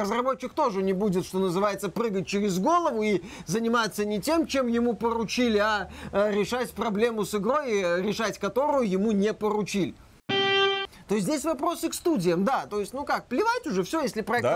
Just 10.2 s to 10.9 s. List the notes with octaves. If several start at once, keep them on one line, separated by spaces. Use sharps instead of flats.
G4